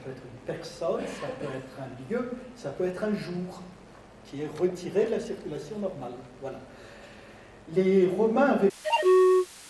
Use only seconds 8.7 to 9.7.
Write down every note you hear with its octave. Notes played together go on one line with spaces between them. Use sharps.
D#5
A#5
D#5
F#4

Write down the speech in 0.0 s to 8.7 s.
peut être une personne, ça peut être un lieu, ça peut être un jour qui est retiré de la circulation normale. Voilà. Les Romains avaient